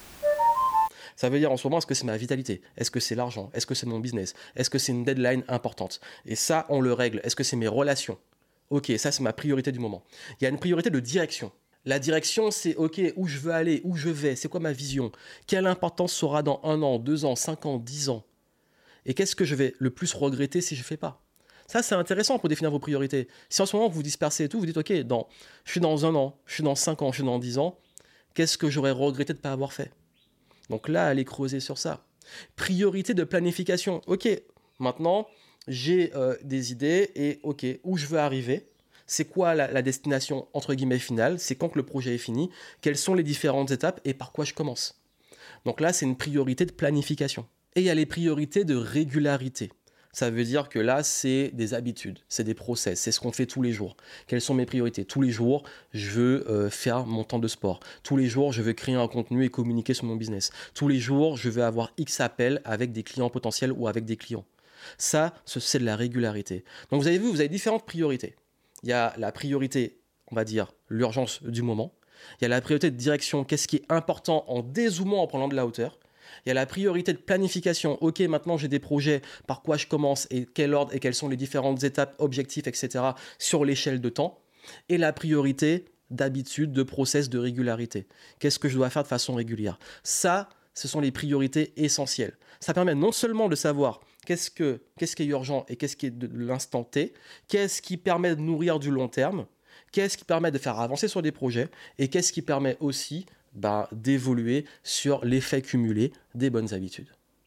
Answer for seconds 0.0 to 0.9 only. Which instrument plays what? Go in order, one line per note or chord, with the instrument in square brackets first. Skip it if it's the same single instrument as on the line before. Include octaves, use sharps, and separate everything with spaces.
[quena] D5
A#5
C6
A5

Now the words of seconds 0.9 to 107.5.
Ça veut dire en ce moment, est-ce que c'est ma vitalité? Est-ce que c'est l'argent? Est-ce que c'est mon business? Est-ce que c'est une deadline importante? Et ça, on le règle. Est-ce que c'est mes relations? Ok, ça c'est ma priorité du moment. Il y a une priorité de direction. La direction, c'est ok, où je veux aller, où je vais, c'est quoi ma vision? Quelle importance sera dans un an, deux ans, cinq ans, dix ans? Et qu'est-ce que je vais le plus regretter si je ne fais pas? Ça, c'est intéressant pour définir vos priorités. Si en ce moment vous dispersez et tout, vous dites, OK, dans, je suis dans un an, je suis dans cinq ans, je suis dans dix ans, qu'est-ce que j'aurais regretté de ne pas avoir fait? Donc là, allez creuser sur ça. Priorité de planification. OK, maintenant, j'ai euh, des idées et OK, où je veux arriver? C'est quoi la, la, destination entre guillemets finale, c'est quand que le projet est fini, quelles sont les différentes étapes et par quoi je commence? Donc là, c'est une priorité de planification. Et il y a les priorités de régularité. Ça veut dire que là, c'est des habitudes, c'est des process, c'est ce qu'on fait tous les jours. Quelles sont mes priorités? Tous les jours, je veux euh, faire mon temps de sport. Tous les jours, je veux créer un contenu et communiquer sur mon business. Tous les jours, je veux avoir X appels avec des clients potentiels ou avec des clients. Ça, c'est de la régularité. Donc vous avez vu, vous avez différentes priorités. Il y a la priorité, on va dire, l'urgence du moment. Il y a la priorité de direction, qu'est-ce qui est important en dézoomant en prenant de la hauteur. Il y a la priorité de planification. Ok, maintenant j'ai des projets, par quoi je commence et quel ordre et quelles sont les différentes étapes, objectifs, etc. sur l'échelle de temps. Et la priorité d'habitude, de process, de régularité. Qu'est-ce que je dois faire de façon régulière? Ça, ce sont les priorités essentielles. Ça permet non seulement de savoir qu'est-ce, que, qu'est-ce qui est urgent et qu'est-ce qui est de l'instant T, qu'est-ce qui permet de nourrir du long terme, qu'est-ce qui permet de faire avancer sur des projets et qu'est-ce qui permet aussi bah, d'évoluer sur l'effet cumulé des bonnes habitudes.